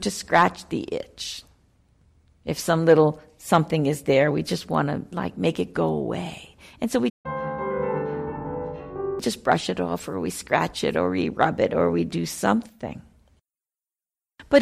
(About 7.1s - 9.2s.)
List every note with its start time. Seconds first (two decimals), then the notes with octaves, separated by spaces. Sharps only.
7.25 D2 C5
7.42 D2
7.58 G3 C5
7.70 B4
7.77 D2
7.82 A4
7.93 D3 A4
8.10 E2
8.27 F#1 A4
8.45 D3 B4
8.62 D3
8.78 F#1 F#4
8.96 G4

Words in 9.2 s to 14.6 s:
just brush it off or we scratch it or we rub it or we do something. But